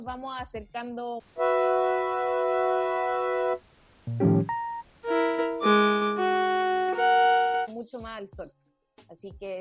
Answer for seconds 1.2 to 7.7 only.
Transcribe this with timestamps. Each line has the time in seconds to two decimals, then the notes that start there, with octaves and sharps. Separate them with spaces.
1.38 F#4 B4 E5
4.07 A#2
4.20 A2 D#3 F3 G3 C#4 G4
4.49 A#5
5.05 E4 A#4
5.62 G#3 D6
6.17 F#4
6.95 A#4 F#5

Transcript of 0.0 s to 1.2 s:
vamos acercando